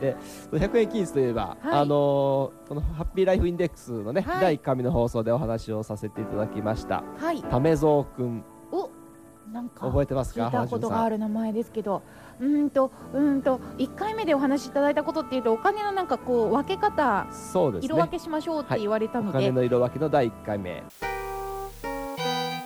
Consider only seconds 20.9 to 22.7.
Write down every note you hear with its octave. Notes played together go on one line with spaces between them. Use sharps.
D1 G4 A#4 B4 G5
C#4 A#4
E3 B3 B4 G5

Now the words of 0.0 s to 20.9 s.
で 100円均一といえば、はい。あのーこのハッピーライフインデックスのね、はい。第1回目の放送でお話をさせていただきました。はい。為蔵くんおなんか覚えてますか？聞いたことがあるる名前ですけど。うーんとうーんと1回目でお話しいただいたことっていうとお金のなんかこう分け方そうですね。色分けしましょうって言われたおので、金の色分けの第1回目ね。